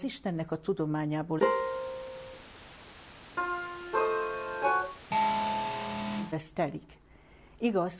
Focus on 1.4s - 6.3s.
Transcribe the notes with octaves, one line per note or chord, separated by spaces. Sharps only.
A#4 C5
F4
A3 C5 D#5
F#4 C#5 G#5
G#3 E4 A5